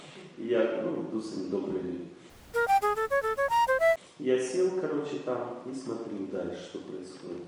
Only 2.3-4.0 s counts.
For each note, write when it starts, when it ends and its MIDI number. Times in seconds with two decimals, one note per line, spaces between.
2.54 2.67 70
2.68 2.77 79
2.82 2.93 68
2.96 3.05 69
3.11 3.21 73
3.23 3.33 69
3.37 3.49 73
3.50 3.64 82
3.68 3.77 72
3.80 3.91 76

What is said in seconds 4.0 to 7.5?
Я сел, короче, там и смотрю дальше, что происходит.